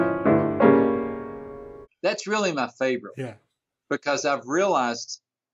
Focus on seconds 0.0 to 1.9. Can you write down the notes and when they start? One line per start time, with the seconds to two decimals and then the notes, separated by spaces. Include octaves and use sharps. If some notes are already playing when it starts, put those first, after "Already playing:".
Already playing: F3 C#4 E4
0.25 G2 D3 A3 E4
0.60 C#3 G3 A#3 C#4